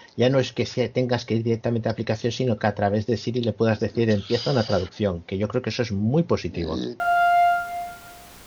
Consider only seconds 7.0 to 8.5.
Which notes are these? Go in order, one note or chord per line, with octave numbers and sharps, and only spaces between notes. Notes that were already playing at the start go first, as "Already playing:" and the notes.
Already playing: F5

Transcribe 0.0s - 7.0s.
ya no es que se- tengas que ir directamente a la aplicación, sino que a través de Siri le puedas decir empieza una traducción, que yo creo que eso es muy positivo.